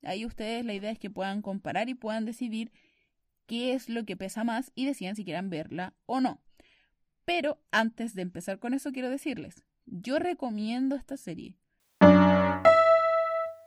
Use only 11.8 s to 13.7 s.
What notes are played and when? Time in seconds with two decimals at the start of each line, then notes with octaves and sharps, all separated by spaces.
12.01 F#2 D4
12.65 E5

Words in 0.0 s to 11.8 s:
Ahí ustedes la idea es que puedan comparar y puedan decidir qué es lo que pesa más y decidan si quieran verla o no. Pero antes de empezar con eso quiero decirles, yo recomiendo esta serie.